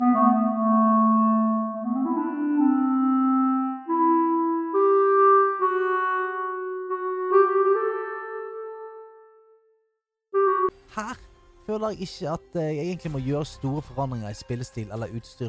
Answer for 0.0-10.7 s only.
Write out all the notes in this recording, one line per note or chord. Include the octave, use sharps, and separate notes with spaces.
B3
A3
A3
A3
B3
C4
E4
D4
C4
E4
G4
F#4
F#4
G4
G4
G4
A4
G4
F#4